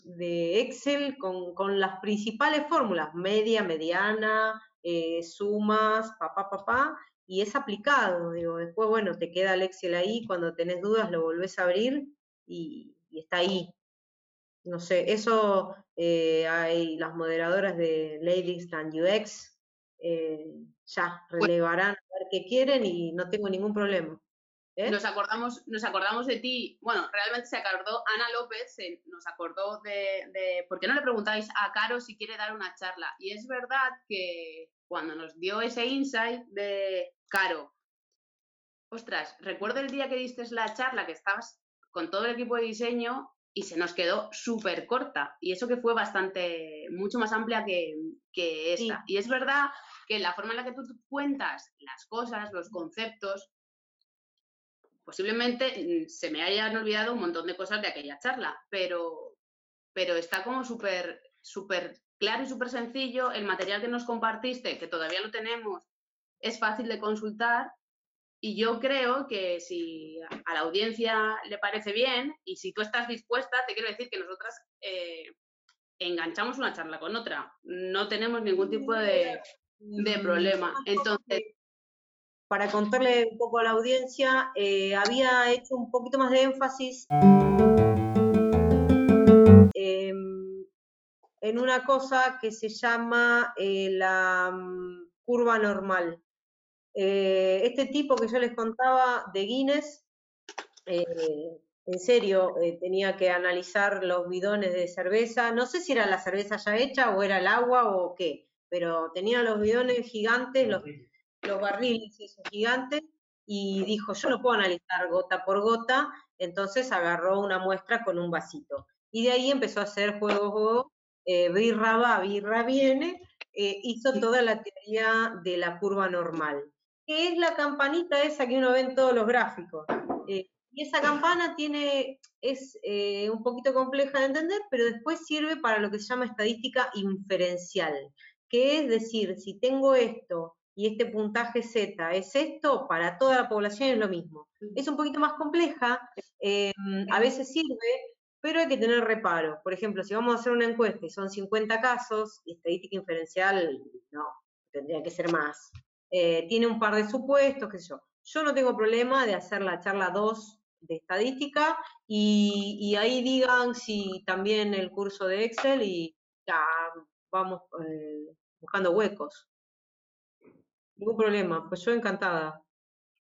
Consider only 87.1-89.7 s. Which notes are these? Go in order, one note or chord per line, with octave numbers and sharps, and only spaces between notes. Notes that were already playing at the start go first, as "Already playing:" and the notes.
Already playing: D3
G3
D2
A3
A2
A2
A3
A3
E2
C4
C4
A3
A3
G2